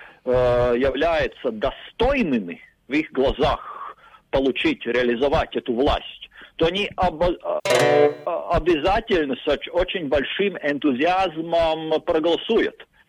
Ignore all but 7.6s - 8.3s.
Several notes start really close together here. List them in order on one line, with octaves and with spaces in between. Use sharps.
G3 B2 F3 D3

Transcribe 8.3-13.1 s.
обязательно с очень большим энтузиазмом проголосуют.